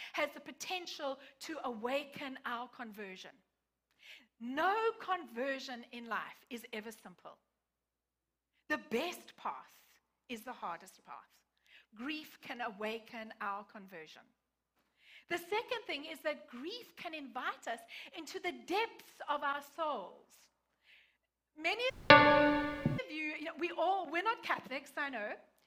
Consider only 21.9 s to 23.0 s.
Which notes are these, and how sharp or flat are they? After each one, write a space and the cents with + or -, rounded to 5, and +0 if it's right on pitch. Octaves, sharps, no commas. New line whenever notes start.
D4 +0 C#5 +0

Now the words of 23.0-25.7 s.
of you, you know, we all, we're not Catholics, I know,